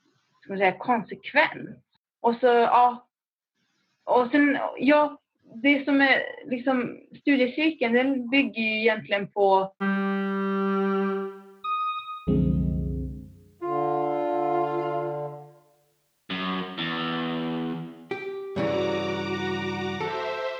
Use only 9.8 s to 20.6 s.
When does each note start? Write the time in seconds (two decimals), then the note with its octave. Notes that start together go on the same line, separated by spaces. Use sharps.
9.81 G3
11.64 D#6
12.27 C2 F#2 D3 F3 G#3 C4
13.62 D3 F4
16.30 F#2
16.78 E2
18.11 G4
18.56 G2 C#3 E3 F#4 A#5 D6
20.01 A4 C5 E5